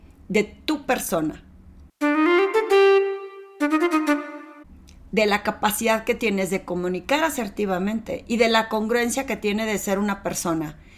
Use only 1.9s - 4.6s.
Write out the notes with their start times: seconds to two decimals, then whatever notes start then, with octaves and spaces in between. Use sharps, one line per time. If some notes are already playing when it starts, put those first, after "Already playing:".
2.01 D4
2.15 D#4
2.26 F4
2.39 G4
2.54 A4
2.70 G4
3.60 D4
3.71 D#4
3.81 F4
3.91 D#4
4.07 D4